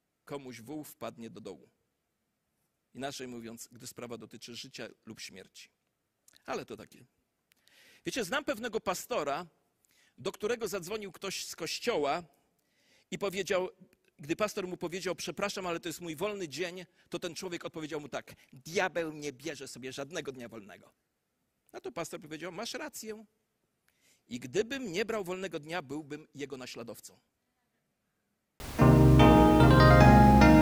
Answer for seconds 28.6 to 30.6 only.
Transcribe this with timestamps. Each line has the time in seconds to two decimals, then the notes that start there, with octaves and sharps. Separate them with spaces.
28.79 C2 C3 D#3 A#3 D#4
29.19 A#1 A#2 A#3 D#4 G#4
29.60 C2 C3 D#3 A#3 A#4
29.71 C5
29.80 D#5
29.91 F5
30.01 C2 A#2 G#3 C4 G#5
30.41 D#3 A#3 D#4 F5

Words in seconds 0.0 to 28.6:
komuś wół wpadnie do dołu. Inaczej mówiąc, gdy sprawa dotyczy życia lub śmierci. Ale to takie. Wiecie, znam pewnego pastora, do którego zadzwonił ktoś z kościoła i powiedział, gdy pastor mu powiedział, przepraszam, ale to jest mój wolny dzień, to ten człowiek odpowiedział mu tak: Diabeł nie bierze sobie żadnego dnia wolnego. No to pastor powiedział: Masz rację. I gdybym nie brał wolnego dnia, byłbym jego naśladowcą.